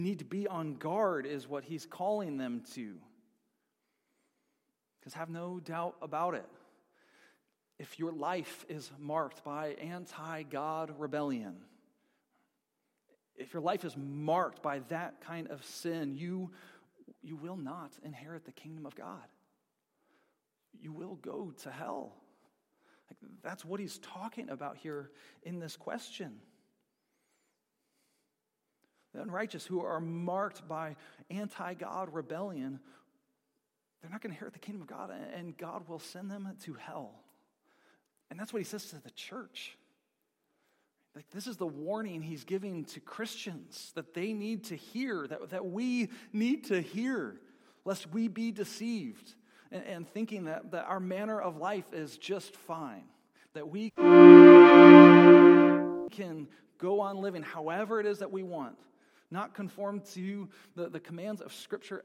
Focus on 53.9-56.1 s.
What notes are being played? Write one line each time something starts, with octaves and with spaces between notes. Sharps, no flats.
F3 D4 F4